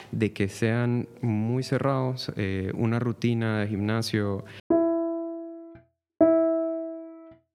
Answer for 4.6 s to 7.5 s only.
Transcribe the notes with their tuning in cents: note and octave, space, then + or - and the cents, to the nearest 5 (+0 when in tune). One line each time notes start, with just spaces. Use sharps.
E4 +15
E4 -15